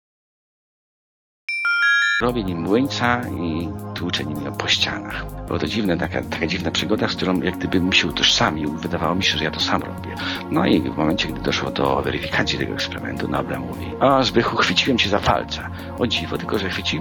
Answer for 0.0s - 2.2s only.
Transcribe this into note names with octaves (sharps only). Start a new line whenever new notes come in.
D7
F6
G#6
A6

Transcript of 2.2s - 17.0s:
robię nim młyńca i tłuczę nim ją po ścianach. Było to dziwne, taka, taka dziwna przygoda, z którą jak gdybym się utożsamił, wydawało mi się, że ja to sam robię. No i w momencie, gdy doszło do weryfikacji tego eksperymentu, Noble mówi, o Zbychu, chwyciłem cię za palca. O dziwo, tylko że chwycił